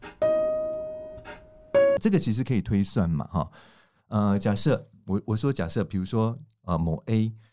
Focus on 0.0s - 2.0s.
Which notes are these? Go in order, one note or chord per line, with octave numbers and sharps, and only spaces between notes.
D#5
C#5